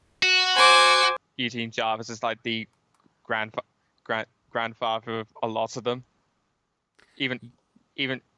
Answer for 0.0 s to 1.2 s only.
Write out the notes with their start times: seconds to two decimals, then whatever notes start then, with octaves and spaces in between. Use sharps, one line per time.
0.23 F#4
0.55 C5 G#5 D6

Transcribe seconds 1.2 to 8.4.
Eugene Jarvis is like the grand, grand, grandfather of a lot of them. Even, even,